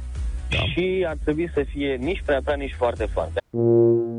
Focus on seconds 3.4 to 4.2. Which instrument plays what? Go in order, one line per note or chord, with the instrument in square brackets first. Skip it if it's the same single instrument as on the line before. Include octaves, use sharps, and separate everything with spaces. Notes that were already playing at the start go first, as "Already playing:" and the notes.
[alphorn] A#2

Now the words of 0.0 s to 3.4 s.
da. și ar trebui să fie nici prea prea, nici foarte foarte.